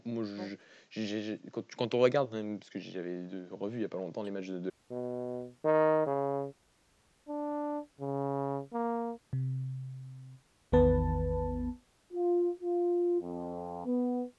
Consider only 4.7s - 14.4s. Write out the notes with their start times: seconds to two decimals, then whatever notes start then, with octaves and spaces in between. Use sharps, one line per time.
4.91 B2
5.65 D#3
6.07 C#3
7.28 D4
8.00 C#3
8.73 A#3
9.33 C3
10.72 A1 E2 D#3 B3 B4 A5
12.13 F4
12.60 F4
13.21 F2
13.85 B3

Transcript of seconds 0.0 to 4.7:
Moi, quand, on regarde, parce que j'avais revu il n'y a pas longtemps les matchs de,